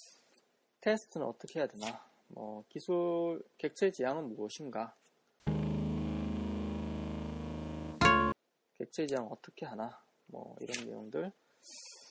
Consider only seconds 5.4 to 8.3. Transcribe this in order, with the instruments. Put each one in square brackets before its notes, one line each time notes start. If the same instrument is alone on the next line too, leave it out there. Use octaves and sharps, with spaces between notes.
[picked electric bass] D#2 D#3 G#3
[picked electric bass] C#2 A3 [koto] F4 C#5